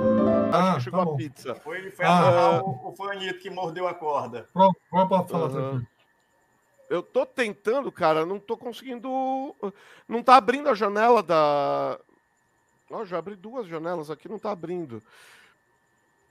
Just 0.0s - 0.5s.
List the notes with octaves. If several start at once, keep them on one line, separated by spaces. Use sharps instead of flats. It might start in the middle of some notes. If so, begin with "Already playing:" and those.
Already playing: A2 G3 C5
G3 D5
E5
D5